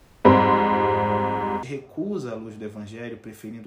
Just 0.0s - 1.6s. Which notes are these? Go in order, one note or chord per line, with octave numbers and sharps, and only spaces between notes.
F2 G#2 G3 C4 B5 C6